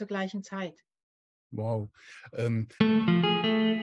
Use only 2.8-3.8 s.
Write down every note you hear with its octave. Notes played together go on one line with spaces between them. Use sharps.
A3
F3
G#4
A3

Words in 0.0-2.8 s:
zur gleichen Zeit. Wow. Ähm,